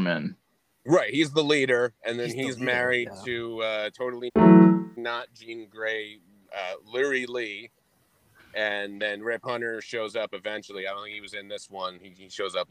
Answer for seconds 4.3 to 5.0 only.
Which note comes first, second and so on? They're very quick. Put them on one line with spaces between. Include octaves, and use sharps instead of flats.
A3 F#3 E3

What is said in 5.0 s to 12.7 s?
not Jean Grey, uh, Liri Lee, and then Rip Hunter shows up eventually. I don't think he was in this one. He, he shows up